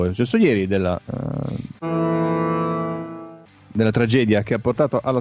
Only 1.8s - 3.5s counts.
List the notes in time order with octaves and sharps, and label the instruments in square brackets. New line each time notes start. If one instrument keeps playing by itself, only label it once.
[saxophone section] F2 A#2 E3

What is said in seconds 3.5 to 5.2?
della tragedia che ha portato alla